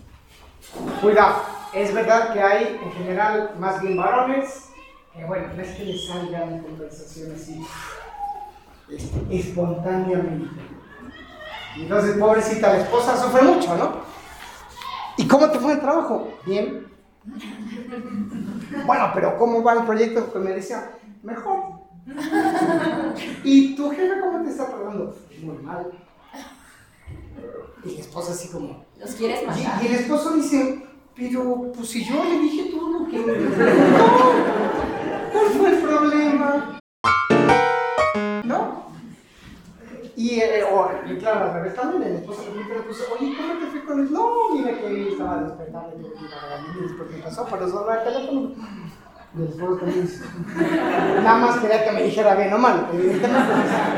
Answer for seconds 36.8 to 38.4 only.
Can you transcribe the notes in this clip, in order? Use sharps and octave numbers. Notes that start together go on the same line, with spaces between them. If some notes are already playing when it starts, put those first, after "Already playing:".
C6 D6 E6 F6 C#7
C#3 F3 A3 A#3 D4
A#4 B4 F#5 G5
D#5 C#6 C#7
G#3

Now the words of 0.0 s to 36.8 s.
Cuidado, es verdad que hay en general más bien varones que, bueno, no es que les salga una conversación así este, espontáneamente entonces, pobrecita, la esposa sufre mucho, ¿no? ¿Y cómo te fue el trabajo? Bien. Bueno, pero ¿cómo va el proyecto? Pues me decía, mejor. ¿Y tu jefe cómo te está tratando? Muy mal. Y la esposa así como... ¿Los quieres matar? Y, el esposo dice, pero pues si yo le dije todo lo que ¿cuál fue el problema?